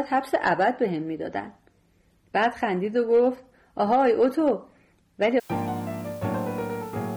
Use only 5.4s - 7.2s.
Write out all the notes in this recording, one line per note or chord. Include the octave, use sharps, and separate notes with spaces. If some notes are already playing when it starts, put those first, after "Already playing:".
G#2 F3 A#3 D4 G5
F#5
E5
D5
A2 F#3 A#3 D4 C#5
C5
B4
A#4
A#4
A4
A2 F#3 A#3 G#4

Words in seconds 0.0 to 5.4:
حبس ابد به هم می‌دادن. بعد خندید و گفت آهای اوتو ولی